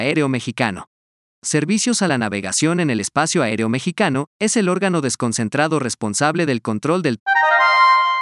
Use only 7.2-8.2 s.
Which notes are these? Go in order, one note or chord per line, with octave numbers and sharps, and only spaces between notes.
G5
A#5
D#5
F5
C6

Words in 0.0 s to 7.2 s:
Aéreo Mexicano. Servicios a la Navegación en el Espacio Aéreo Mexicano es el órgano desconcentrado responsable del control del